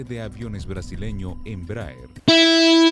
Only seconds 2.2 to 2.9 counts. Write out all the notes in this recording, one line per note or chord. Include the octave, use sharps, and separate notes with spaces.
E4